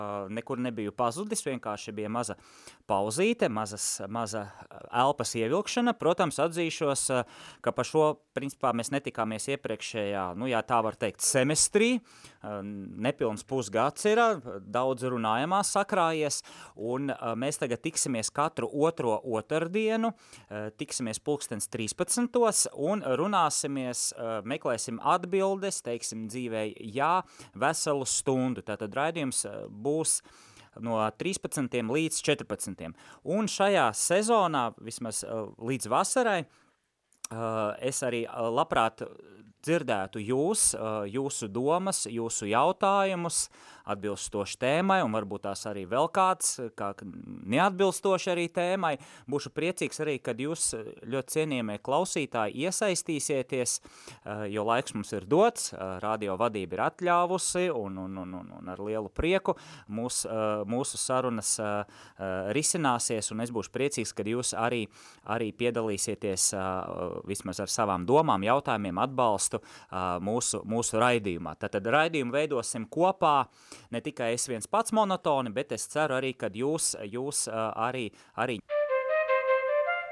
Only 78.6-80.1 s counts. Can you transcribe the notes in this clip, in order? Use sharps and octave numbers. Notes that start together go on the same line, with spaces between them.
D5
C5
D#5
C5
C5
D5
F5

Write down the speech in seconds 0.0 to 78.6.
nekur nebiju pazudis, vienkārši bija maza pauzīte, mazas, maza elpas ievilkšana. Protams, atzīšos, ka par šo, principā, mēs netikāmies iepriekšējā, nu jā, tā var teikt, semestrī, nepilns pusgads ir, daudz runājamās sakrājies, un mēs tagad tiksimies katru otro otrdienu, tiksimies pulkstens 13. un runāsimies, meklēsim atbildes, teiksim dzīvei jā, veselu stundu. Tātad raidījums eh, būs no 13. līdz 14. Un šajā sezonā, vismaz eh, līdz vasarai, eh, es arī labprāt dzirdētu jūs, jūsu domas, jūsu jautājumus, atbilstoši tēmai, un varbūt tās arī vēl kāds, kā neatbilstoši arī tēmai. Būšu priecīgs arī, kad jūs ļoti cienījamie klausītāji iesaistīsieties, jo laiks mums ir dots, radio vadība ir atļāvusi, un, un, un, un, un ar lielu prieku mūs, mūsu sarunas risināsies, un es būšu priecīgs, kad jūs arī, arī piedalīsieties vismaz ar savām domām, jautājumiem, atbalstu mūsu, mūsu raidījumā. Tātad raidījumu veidosim kopā, ne tikai es viens pats monotoni, bet es ceru arī, kad jūs, jūs arī, arī